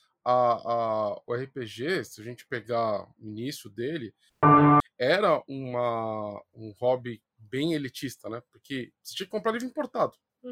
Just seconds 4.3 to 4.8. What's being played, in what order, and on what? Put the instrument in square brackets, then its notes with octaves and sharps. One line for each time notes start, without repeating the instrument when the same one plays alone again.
[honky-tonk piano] D3 D6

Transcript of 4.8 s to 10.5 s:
era uma, um hobby bem elitista, né? Porque você tinha que comprar livro importado. Uhum.